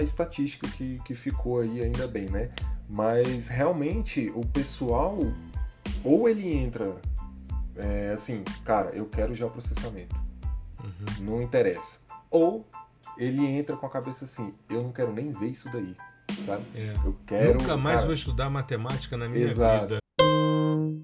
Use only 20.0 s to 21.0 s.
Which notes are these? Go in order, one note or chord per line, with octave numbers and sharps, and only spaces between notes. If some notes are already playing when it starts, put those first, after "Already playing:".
D#3 C5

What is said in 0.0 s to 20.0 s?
estatística que, que ficou aí ainda bem, né? Mas realmente o pessoal, ou ele entra é, assim, cara, eu quero já processamento, uhum. não interessa. Ou ele entra com a cabeça assim, eu não quero nem ver isso daí, sabe? É. Eu quero. Nunca mais cara... vou estudar matemática na minha exato, vida,